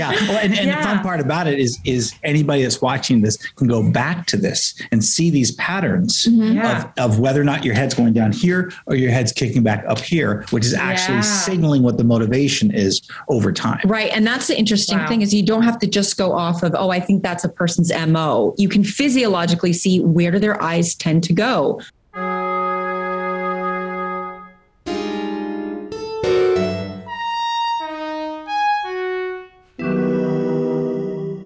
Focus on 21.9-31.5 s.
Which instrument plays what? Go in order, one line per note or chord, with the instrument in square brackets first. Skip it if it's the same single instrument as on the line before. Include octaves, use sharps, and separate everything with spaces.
[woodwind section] F#3 G#4
[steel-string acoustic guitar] G3 G#3 D4 D#4 F4 G#4
A4
F#4 A4 A#4 C5 D5
G2 D3 F#3 E5
[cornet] A#5
D#4
G#5
F#4
[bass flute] D#3 [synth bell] F#3 G3 E4 [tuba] B3 [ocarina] G4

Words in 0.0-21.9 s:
Yeah. Well, and, and Yeah. the fun part about it is is anybody that's watching this can go back to this and see these patterns mm-hmm. Yeah. of, of whether or not your head's going down here or your head's kicking back up here, which is actually Yeah. signaling what the motivation is over time. Right. And that's the interesting Wow. thing is you don't have to just go off of, oh, I think that's a person's MO. You can physiologically see where do their eyes tend to go?